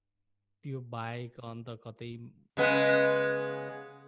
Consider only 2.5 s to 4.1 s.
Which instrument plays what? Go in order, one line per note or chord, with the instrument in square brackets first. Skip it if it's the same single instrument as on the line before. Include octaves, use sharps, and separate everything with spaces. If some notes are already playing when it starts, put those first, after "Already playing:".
[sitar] C#3 G#3 B3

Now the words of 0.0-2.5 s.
त्यो बाहेक अन्त कतै